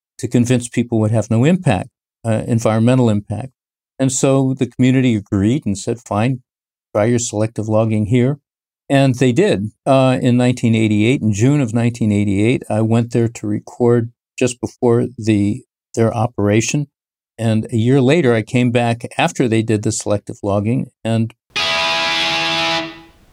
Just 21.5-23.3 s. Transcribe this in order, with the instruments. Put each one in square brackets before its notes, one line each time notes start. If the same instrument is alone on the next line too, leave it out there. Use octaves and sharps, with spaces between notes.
[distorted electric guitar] E4 G#4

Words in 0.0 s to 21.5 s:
to convince people would have no impact, uh, environmental impact. And so the community agreed and said, fine, try your selective logging here. And they did. Uh, in 1988, in June of 1988, I went there to record just before the their operation. And a year later, I came back after they did the selective logging, and